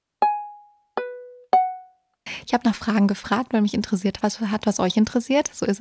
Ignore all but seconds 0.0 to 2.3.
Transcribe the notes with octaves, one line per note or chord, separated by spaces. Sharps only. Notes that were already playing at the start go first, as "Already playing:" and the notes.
G#5
B4
F#5